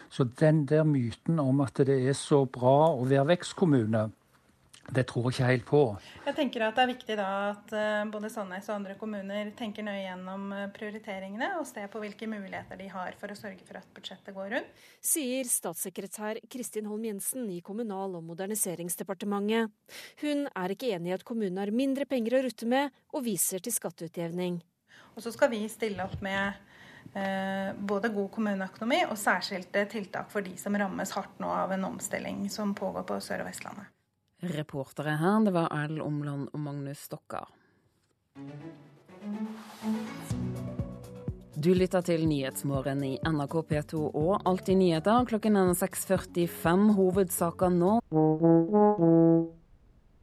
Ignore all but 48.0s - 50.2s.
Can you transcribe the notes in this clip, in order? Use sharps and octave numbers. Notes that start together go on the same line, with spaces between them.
D#3
E3
G#3
E3